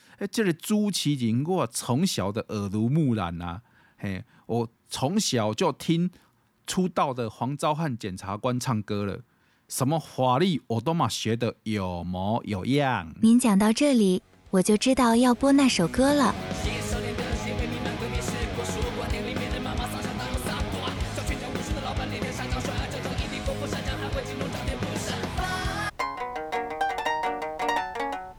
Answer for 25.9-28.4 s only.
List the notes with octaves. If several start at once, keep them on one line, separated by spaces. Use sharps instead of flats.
C#3 C6
F#3 B3
D#3
F#3 A#3 D4
D#3
G5
F#3 A#3
A5
D#3 A#5
F#3 A#3 D4
D#3
F#3 A#3 D4
A#5
F#3 A5
A#3 C#4
F#3